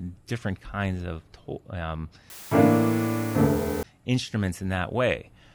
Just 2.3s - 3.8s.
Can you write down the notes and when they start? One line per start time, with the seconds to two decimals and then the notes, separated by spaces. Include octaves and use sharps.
2.51 A2 E3 A#3 D4
3.35 E1 D2 D3 A3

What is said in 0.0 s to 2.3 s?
different kinds of um,